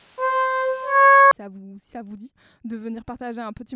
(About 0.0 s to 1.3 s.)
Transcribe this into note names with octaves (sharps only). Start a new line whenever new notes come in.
C5
C#5